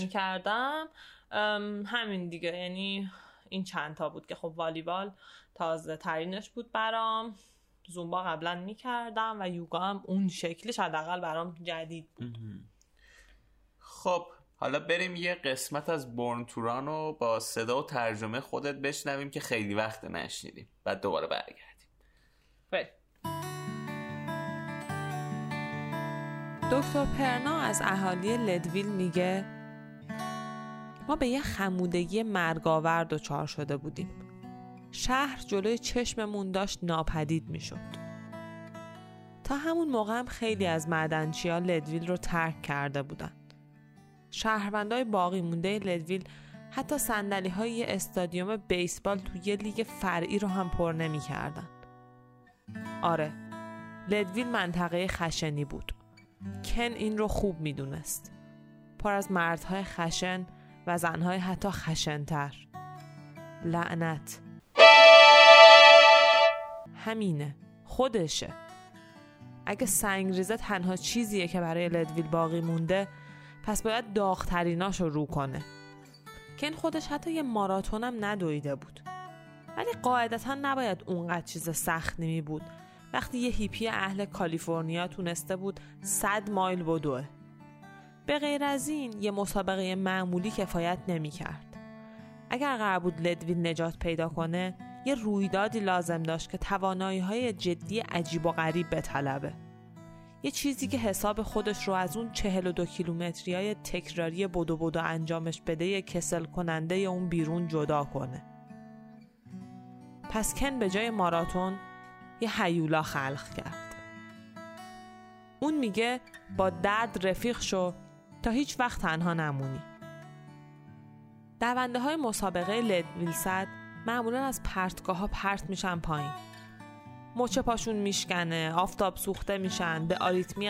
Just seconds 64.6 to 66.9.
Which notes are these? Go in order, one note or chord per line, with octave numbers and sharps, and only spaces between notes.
D5 E5 A5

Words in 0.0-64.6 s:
می‌کردم؟ همین دیگه. یعنی این چند تا بود که خب والیبال تازه ترینش بود برام. زومبا قبلا می‌کردم و یوگا هم اون شکلش حداقل برام جدید بود. خب حالا بریم یه قسمت از بورن توران رو با صدا و ترجمه خودت بشنویم که خیلی وقت نشنیدیم بعد دوباره برگردیم. دکتر پرنا از اهالی لدویل میگه ما به یه خمودگی مرگاور دچار شده بودیم. شهر جلوی چشممون داشت ناپدید می‌شد. تا همون موقع هم خیلی از معدنچی ها لدویل رو ترک کرده بودن. شهروندای باقی مونده لدویل حتی سندلی های استادیوم بیسبال تو یه لیگ فرعی رو هم پر نمی کردن. آره لدویل منطقه خشنی بود. کن این رو خوب می‌دونست. پر از مردهای خشن و زنهای حتی خشنتر. لعنت